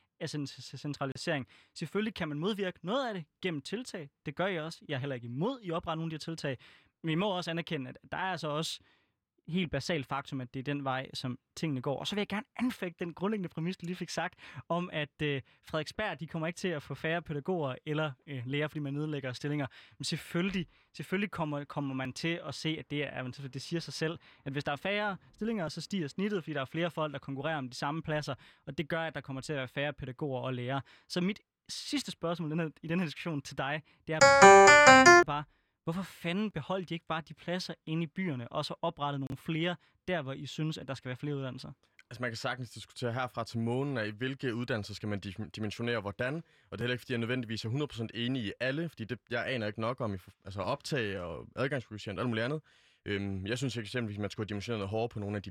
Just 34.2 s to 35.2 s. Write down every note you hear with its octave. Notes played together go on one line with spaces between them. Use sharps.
C#4
G3
D4
C4
F4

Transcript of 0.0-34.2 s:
af centralisering. Selvfølgelig kan man modvirke noget af det gennem tiltag. Det gør jeg også. Jeg er heller ikke imod i oprette nogle af de her tiltag. Men vi må også anerkende, at der er altså også helt basalt faktum, at det er den vej, som tingene går. Og så vil jeg gerne anfægte den grundlæggende præmis, du lige fik sagt, om at øh, Frederiksberg, de kommer ikke til at få færre pædagoger eller øh, lærer, fordi man nedlægger stillinger. Men selvfølgelig, selvfølgelig kommer, kommer man til at se, at det er, det siger sig selv, at hvis der er færre stillinger, så stiger snittet, fordi der er flere folk, der konkurrerer om de samme pladser, og det gør, at der kommer til at være færre pædagoger og lærere. Så mit sidste spørgsmål i den her, i den her diskussion til dig, det er